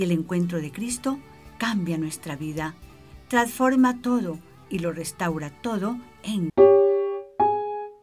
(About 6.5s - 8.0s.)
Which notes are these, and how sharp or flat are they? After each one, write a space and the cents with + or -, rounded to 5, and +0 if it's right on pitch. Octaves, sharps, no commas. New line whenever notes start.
G4 +20 C#5 +15
G#4 +0 G#5 +0